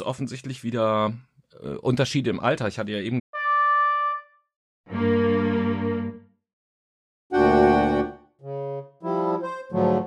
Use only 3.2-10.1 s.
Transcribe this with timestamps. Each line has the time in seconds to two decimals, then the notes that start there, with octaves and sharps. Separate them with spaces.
3.35 D5
4.91 G2 A#3
7.33 D2 A#2 D4 F#4 F#5 G5
8.41 C#3
9.03 F3 G3 E4
9.43 C5
9.72 G#2 D3 F3 F#3 A3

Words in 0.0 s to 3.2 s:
offensichtlich wieder äh, Unterschiede im Alter. Ich hatte ja eben